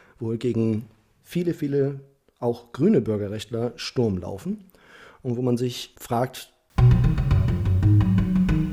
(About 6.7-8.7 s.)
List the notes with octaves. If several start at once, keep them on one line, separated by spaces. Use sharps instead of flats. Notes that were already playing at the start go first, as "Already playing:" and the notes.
B2
F3
D#3
C#3
F#2
F2
F#2
G#2
F#3
F#3
F3
D#3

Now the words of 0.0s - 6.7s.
wo gegen viele, viele auch grüne Bürgerrechtler Sturm laufen und wo man sich fragt,